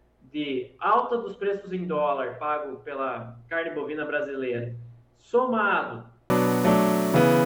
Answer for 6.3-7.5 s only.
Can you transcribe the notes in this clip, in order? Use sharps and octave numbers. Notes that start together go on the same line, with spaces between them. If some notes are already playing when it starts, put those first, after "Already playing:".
Already playing: B2 F#3 B3 D4
F#3 A3 D4
C#3 E3 B3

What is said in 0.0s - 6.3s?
de alta dos preços em dólar pago pela carne bovina brasileira, somado